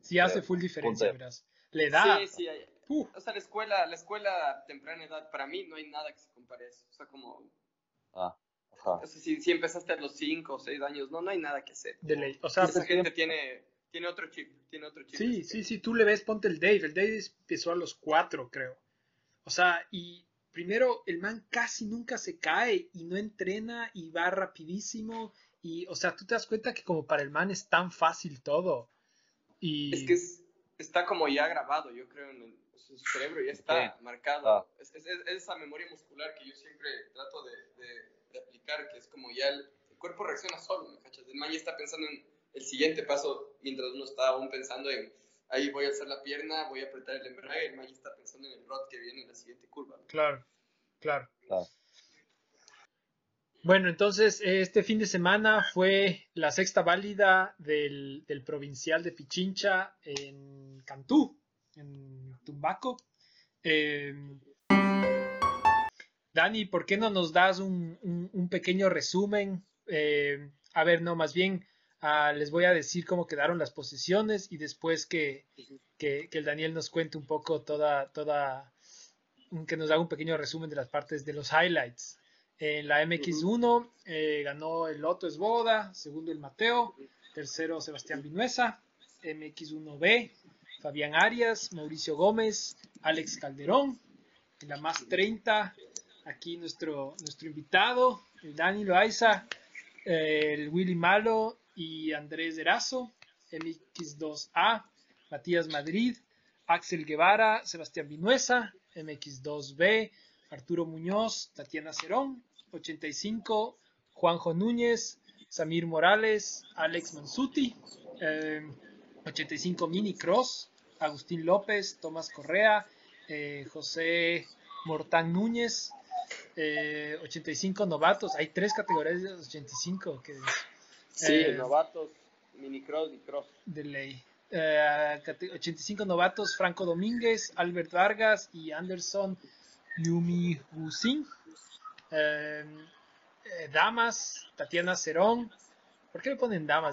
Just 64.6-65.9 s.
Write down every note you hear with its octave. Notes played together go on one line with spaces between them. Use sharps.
G3
C5
C#6
A5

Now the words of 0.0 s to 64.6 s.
sí hace Eh, full diferencia, verás. Le da. Sí, sí. hay- uh, O sea, la escuela, la escuela a temprana edad, para mí no hay nada que se compare a eso. O sea, como, Ah, ajá. o sea, si, si empezaste a los 5 o 6 años, no, no hay nada que hacer. de ley. O sea, Esa gente tiene, tiene otro chip, tiene otro chip. Sí, Así sí, sí, tú le ves, ponte el Dave. El Dave empezó a los cuatro, creo. O sea, y primero el man casi nunca se cae y no entrena y va rapidísimo. Y, o sea, tú te das cuenta que como para el man es tan fácil todo. Y Es que es- está como ya grabado, yo creo, en el- su cerebro ya está Ok. marcado. Ah. Es, es- es esa memoria muscular que yo siempre trato de, de- de aplicar, que es como ya el, el cuerpo reacciona solo, ¿me cachas? El man ya está pensando en el siguiente paso, mientras uno está aún pensando en, ahí voy a alzar la pierna, voy a apretar el embrague, el man ya está pensando en el rod que viene en la siguiente curva. Claro, claro. claro. Bueno, entonces eh, este fin de semana fue la sexta válida del, del provincial de Pichincha en Cantú, en Tumbaco. Eh,